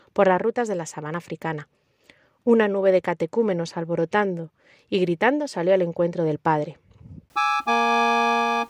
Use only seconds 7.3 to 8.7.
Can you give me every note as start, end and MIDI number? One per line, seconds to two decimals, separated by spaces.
7.36 7.59 80
7.36 7.59 86
7.36 7.59 88
7.67 8.62 58
7.67 8.62 80
7.67 8.62 86